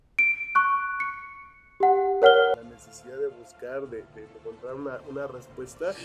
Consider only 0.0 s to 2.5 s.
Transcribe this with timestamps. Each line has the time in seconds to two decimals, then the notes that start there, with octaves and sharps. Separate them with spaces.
0.19 D7
0.55 C#6 F#6
1.00 C#7
1.80 G4 F#5
2.22 A#4 C#5 F#5 F6 G7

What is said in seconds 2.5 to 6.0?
la necesidad de buscar, de, de encontrar una, una, respuesta.